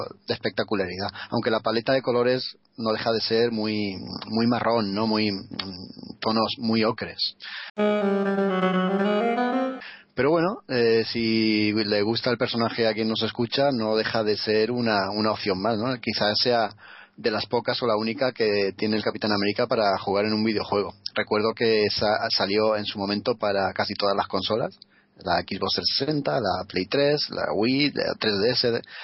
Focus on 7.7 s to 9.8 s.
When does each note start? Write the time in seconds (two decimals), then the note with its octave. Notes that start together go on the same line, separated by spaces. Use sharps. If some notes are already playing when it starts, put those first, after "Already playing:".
7.78 G#3
8.01 G3
8.25 G3
8.37 G3
8.49 F#3
8.62 F#3
8.73 F#3
8.88 G3
8.99 G3
9.05 G#3
9.21 A#3
9.36 B3
9.52 C4